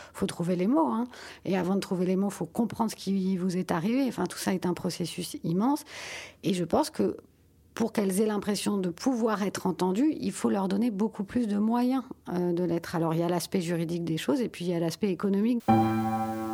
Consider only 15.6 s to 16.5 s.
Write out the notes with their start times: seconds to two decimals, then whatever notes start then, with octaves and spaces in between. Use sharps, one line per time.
15.68 A2 G5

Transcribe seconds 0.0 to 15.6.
faut trouver les mots. Hein. Et avant de trouver les mots, faut comprendre ce qui vous est arrivé. Enfin, tout ça est un processus immense. Et je pense que pour qu'elles aient l'impression de pouvoir être entendues, il faut leur donner beaucoup plus de moyens euh, de l'être. Alors il y a l'aspect juridique des choses et puis il y a l'aspect économique